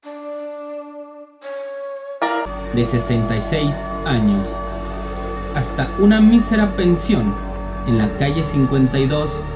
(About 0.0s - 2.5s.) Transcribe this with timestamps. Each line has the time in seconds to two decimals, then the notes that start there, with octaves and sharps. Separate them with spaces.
0.04 D4
1.43 C#5
2.22 E4 A#4 D5 F5